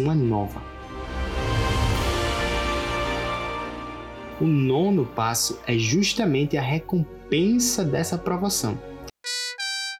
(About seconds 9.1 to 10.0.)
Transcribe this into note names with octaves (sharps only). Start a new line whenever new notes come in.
B4
G5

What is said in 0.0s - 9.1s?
uma nova. O nono passo é justamente a recompensa dessa aprovação